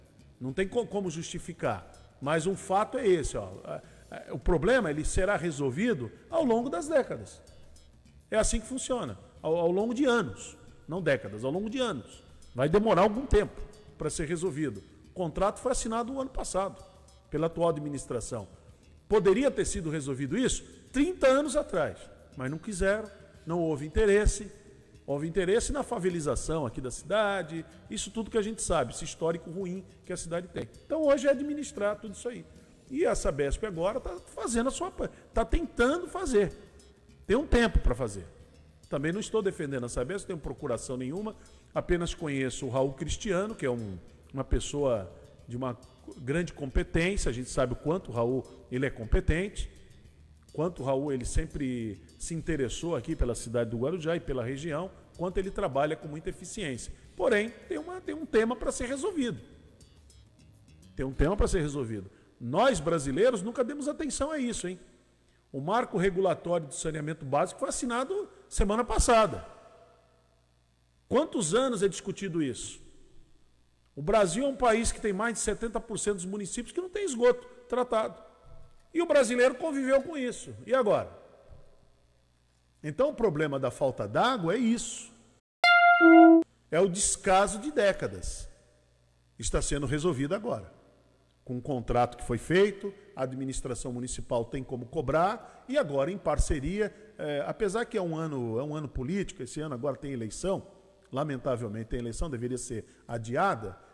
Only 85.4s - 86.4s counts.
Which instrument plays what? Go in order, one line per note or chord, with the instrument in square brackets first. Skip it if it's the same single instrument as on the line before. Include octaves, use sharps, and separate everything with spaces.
[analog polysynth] F5
[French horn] E4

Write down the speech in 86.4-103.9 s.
É o descaso de décadas. Está sendo resolvido agora. Com um contrato que foi feito, a administração municipal tem como cobrar, e agora em parceria, é, apesar que é um ano, é um ano político, esse ano agora tem eleição, lamentavelmente tem eleição, deveria ser adiada,